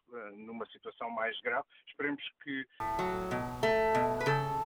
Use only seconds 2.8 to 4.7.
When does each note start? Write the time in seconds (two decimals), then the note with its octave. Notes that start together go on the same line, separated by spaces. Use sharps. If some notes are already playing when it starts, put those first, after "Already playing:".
Already playing: A2 A3
2.99 F#3
3.31 B2
3.63 A3
3.95 B2
4.20 B4
4.26 C#3 A4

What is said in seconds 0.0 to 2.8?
uh, numa situação mais grave. Esperemos que